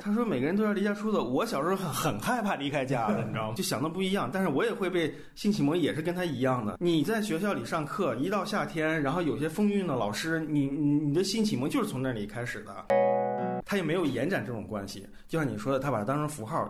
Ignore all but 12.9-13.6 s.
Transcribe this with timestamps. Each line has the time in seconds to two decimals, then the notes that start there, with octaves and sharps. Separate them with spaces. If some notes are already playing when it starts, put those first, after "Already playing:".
Already playing: B2 G#3 B4 C#5 D#5 F#5 G#5
13.38 B2 F#3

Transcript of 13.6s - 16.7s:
他也没有延展这种关系，就像你说的，他把它当成符号。